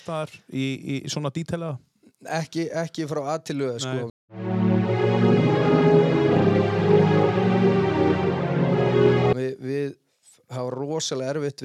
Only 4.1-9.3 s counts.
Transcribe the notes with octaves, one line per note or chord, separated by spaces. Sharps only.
A2 F#3
A#2 F#3 G#4
E2 C3 D#3 G#4
D#2 C#3 E3 G#4
G#2 F3 G4
G#2 D#3 F#3 G#4
A#2 F#3 G4
F#2 D#3 F#3
D#2 C#3 F3
E2 B2 F#3 G#4